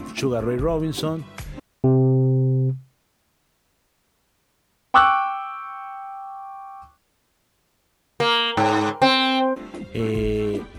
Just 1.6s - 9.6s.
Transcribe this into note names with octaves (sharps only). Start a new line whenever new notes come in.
C3
G5 C#6 D6 E6 F#6
A#3
G#2
C4